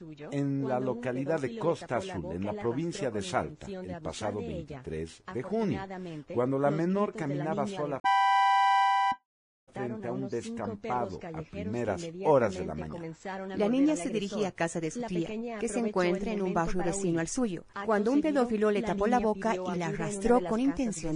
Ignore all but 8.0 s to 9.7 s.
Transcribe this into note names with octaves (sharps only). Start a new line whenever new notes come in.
G5 B5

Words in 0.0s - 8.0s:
en la localidad de Costa Azul, en la provincia de Salta, el pasado 23 de junio, cuando la menor caminaba sola